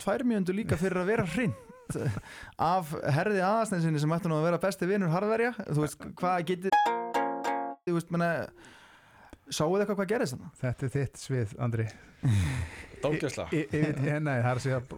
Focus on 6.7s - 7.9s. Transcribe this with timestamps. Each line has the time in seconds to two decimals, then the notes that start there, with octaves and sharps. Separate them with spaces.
6.72 G#5
6.86 F3 A#3
7.14 F3 A#3 C#4
7.44 F3 A#3 C#4